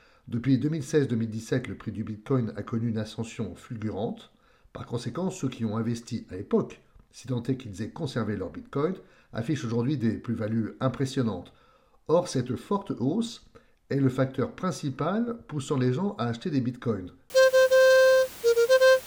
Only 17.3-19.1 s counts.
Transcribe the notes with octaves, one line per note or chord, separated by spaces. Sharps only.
C5
C5
C5
A#4
A#4
C5
C5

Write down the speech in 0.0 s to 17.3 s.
Depuis 2016-2017, le prix du Bitcoin a connu une ascension fulgurante. Par conséquent, ceux qui ont investi à l'époque, si tant est qu'ils aient conservé leur Bitcoin, affiche aujourd'hui des plus-values impressionnantes. Or, cette forte hausse est le facteur principal poussant les gens à acheter des bitcoins